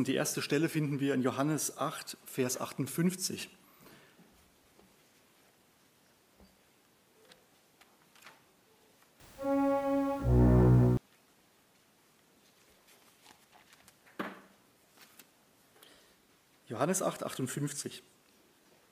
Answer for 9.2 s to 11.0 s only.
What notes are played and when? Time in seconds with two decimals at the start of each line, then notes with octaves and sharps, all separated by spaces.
9.41 C#4
10.24 B1